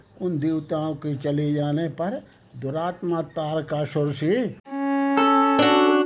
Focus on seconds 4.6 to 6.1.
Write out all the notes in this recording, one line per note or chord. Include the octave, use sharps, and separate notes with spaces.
C#4
A4
D4 F#4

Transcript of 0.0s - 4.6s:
उन देवताओं के चले जाने पर दुरात्मा तारकासुर से